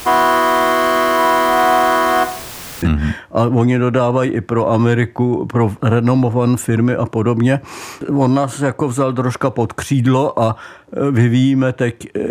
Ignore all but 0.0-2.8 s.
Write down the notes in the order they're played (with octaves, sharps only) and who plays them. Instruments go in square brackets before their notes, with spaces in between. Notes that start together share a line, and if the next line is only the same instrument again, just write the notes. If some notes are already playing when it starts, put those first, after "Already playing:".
[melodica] B3 E4 F#4 C6